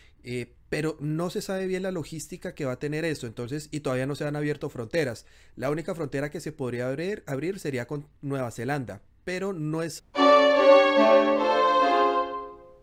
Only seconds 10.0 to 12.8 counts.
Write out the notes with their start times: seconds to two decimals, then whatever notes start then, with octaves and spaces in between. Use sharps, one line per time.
10.16 C#4 F#4 A4 D5
10.57 D4 G4 C#5
10.97 A3 D4 G4 C#5
11.38 D4 F4 A4 C5
11.79 C#4 F4 G#4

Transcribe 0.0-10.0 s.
eh, pero no se sabe bien la logística que va a tener esto, entonces, y todavía no se han abierto fronteras. La única frontera que se podría abrir, abrir sería con Nueva Zelanda, pero no es